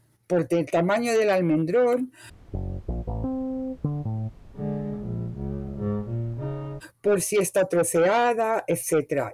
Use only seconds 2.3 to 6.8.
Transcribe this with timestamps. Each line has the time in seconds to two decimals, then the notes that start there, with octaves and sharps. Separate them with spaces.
2.53 F#1
2.88 A#1
3.07 A1
3.24 C4
3.84 D3
4.05 A2
4.56 D3 G#3
4.98 A#1
5.36 C#2
5.77 G#2
6.07 A#2
6.39 C#3 D#4